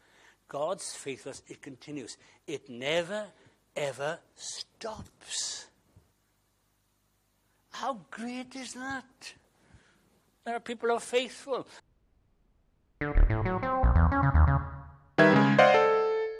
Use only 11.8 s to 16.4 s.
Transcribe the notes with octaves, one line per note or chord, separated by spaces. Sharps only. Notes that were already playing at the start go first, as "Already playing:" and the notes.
D3
D1
A2
F#3
C4
A#1
E2
C#4
C#3
D#2
C#3
D#3 G3 B4 E5 G#6
C#3 G#3
C5 D5 D#5 F5 F#5
A4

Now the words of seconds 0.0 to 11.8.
God's faithfulness, it continues. It never, ever stops. How great is that? There are people who are faithful.